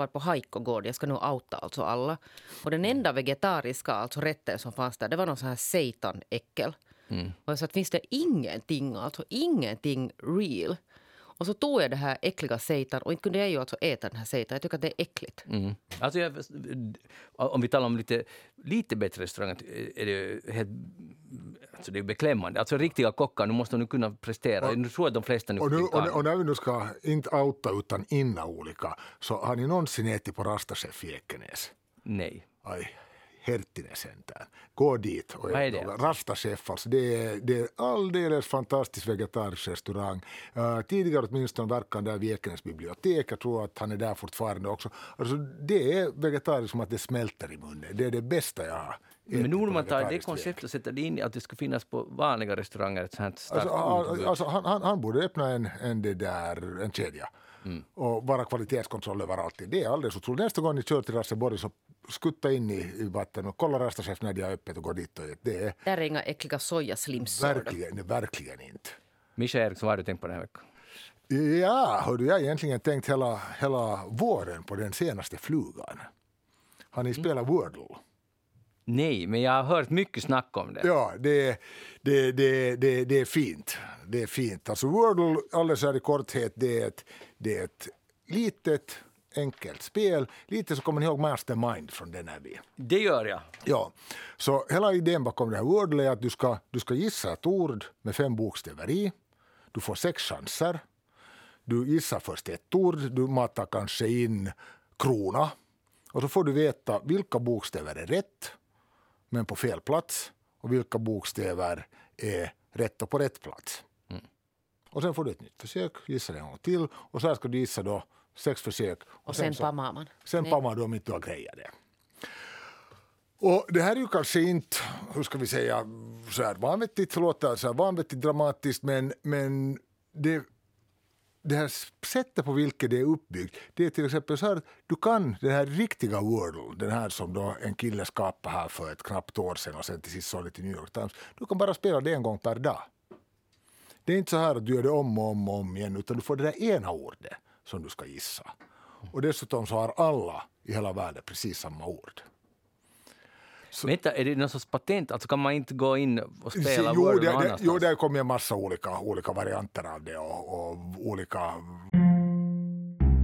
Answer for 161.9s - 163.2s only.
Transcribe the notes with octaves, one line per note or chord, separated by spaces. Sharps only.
F3
C2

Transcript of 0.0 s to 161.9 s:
varit på Haikogård, jag ska nu outa alltså alla. Och den enda vegetariska alltså rätten som fanns där det var någon sån här seitanäckel. Mm. Och jag sa att finns det ingenting, alltså ingenting real. Och så tog jag det här äckliga seitan och inte kunde jag ju alltså äta den här seitan. Jag tycker att det är äckligt. mm. alltså jag, om vi talar om lite, lite bättre restauranger, är det helt... Alltså det är beklämmande. Alltså riktiga kockar, nu måste de nu kunna prestera. Jag tror att de flesta nu Och, nu, och, och när vi nu ska inte outa utan inna olika så har ni någonsin ätit på Rastachef i Ekenäs? Nej. Aj, Herttinen sentään. Gå dit. Och Vad är det? Rastachef, alltså det är, det är alldeles fantastisk vegetarisk restaurang. Uh, tidigare åtminstone verkar han där vid Ekenäs bibliotek. Jag tror att han är där fortfarande också. Alltså det är vegetariskt som att det smälter i munnen. Det är det bästa jag har Men nu när man tar det konceptet och sätter det in att det ska finnas på vanliga restauranger, ett sånt starkt Alltså, alltså, han, han, han borde öppna en, en, det där, en kedja Mm. och bara kvalitetskontroll överallt. Det är alldeles otroligt. Nästa gång ni kör till Raseborg så skutta in i, i vatten och kolla Rastachef när de har öppet och gå dit. Och, det är Där är inga äckliga sojaslimsor. verkligen, verkligen inte. Mischa Eriksson, vad har du tänkt på den här veckan? Ja, hördu, jag har egentligen tänkt hela, hela våren på den senaste flugan. Har ni spelat Wordle? Nej, men jag har hört mycket snack om det. Ja, det, det, det, det, det är fint. Det är fint. Alltså Wordle, alldeles här i korthet, det är ett, det är ett litet enkelt spel. Lite så kommer ni ihåg Mastermind från den här vi. Det gör jag. Ja, så hela idén bakom det här Wordle är att du ska, du ska gissa ett ord med fem bokstäver i. Du får sex chanser. Du gissar först ett ord, du matar kanske in krona. Och så får du veta vilka bokstäver är rätt, men på fel plats. Och vilka bokstäver är rätt och på rätt plats. Och sen får du ett nytt försök, gissa det en gång till. Och så här ska du gissa då sex försök. Och sen så- pammar man. Sen pammar du om inte du har grejat det. Och det här är ju kanske inte, hur ska vi säga, så här vanvettigt, låter så här vanvettigt dramatiskt, men, men det, det här sättet på vilket det är uppbyggt, det är till exempel så här att du kan den här riktiga Wordle, den här som då en kille skapade här för ett knappt år sedan och sen till sist sålde till New York Times, du kan bara spela det en gång per dag. Det är inte så här att du gör det om och om och om igen, utan du får det där ena ordet som du ska gissa. Och dessutom så har alla i hela världen precis samma ord. Vänta, är det någon sorts patent? Alltså kan man inte gå in och spela jo, Word det, någon det, jo, det kommer en massa olika, olika varianter av det och, och olika